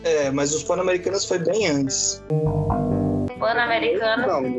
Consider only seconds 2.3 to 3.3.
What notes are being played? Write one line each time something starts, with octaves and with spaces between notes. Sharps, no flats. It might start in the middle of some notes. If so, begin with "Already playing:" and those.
Already playing: D3 D#3
G1
G1
G2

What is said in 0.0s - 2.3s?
É, é, mas os Pan-Americanos foi bem antes.